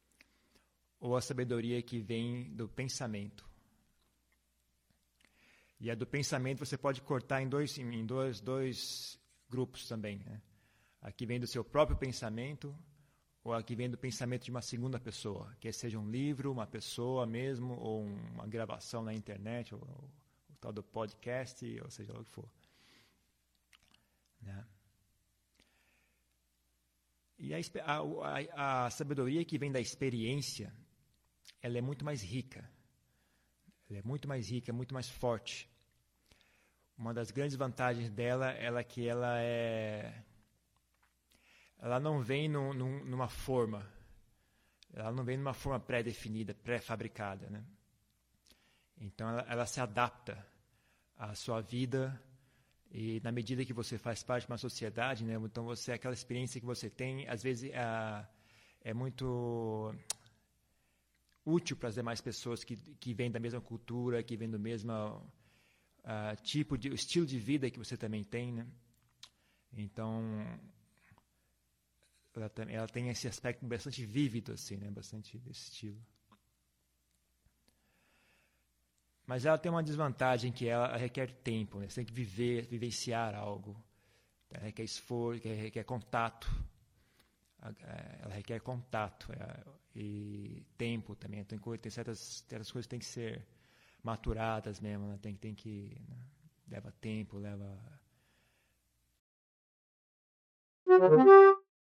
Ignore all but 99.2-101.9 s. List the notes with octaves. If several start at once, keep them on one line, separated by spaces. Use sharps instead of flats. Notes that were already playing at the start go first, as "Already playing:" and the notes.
F#4
F#3
D#3
C4
G4